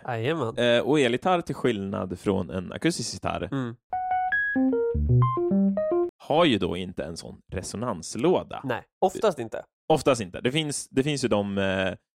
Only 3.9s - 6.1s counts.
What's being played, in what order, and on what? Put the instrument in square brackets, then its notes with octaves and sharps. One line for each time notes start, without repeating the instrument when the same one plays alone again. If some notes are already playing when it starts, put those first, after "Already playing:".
[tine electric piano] F#5
F#5
G#6
C4
A#4
D2
B2
C6
F4
G3
D#5
F4